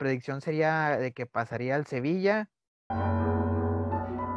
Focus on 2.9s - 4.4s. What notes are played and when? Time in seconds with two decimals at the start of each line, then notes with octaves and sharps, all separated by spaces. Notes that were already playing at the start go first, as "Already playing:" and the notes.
Already playing: F#1 G5
3.00 F#1
3.20 E2
3.36 F#1
3.56 E2
3.73 F#1
3.91 B1 A5
4.09 B2
4.18 B5